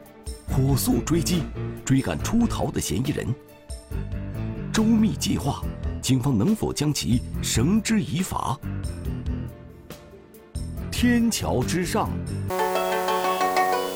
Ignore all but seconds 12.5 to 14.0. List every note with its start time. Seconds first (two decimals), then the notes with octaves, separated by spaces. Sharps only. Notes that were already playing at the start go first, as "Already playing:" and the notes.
Already playing: F#3
12.59 A4
12.75 E5
12.92 A3
13.08 A3
13.24 F#4
13.40 F#2 F#4
13.56 F#4
13.72 B4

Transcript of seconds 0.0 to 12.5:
火速追击，追赶出逃的嫌疑人。周密计划，警方能否将其绳之以法？天桥之上，